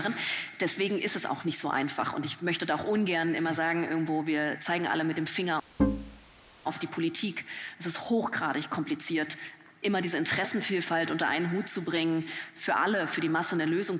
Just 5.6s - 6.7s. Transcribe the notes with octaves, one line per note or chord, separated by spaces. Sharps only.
A1 G#3 C#4 D4 C5